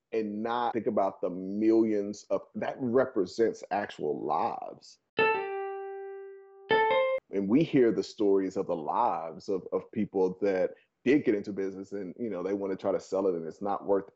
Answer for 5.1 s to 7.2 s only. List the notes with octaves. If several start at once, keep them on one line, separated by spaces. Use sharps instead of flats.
A4
G4
A4
C5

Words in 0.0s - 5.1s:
and not think about the millions of that represents actual lives.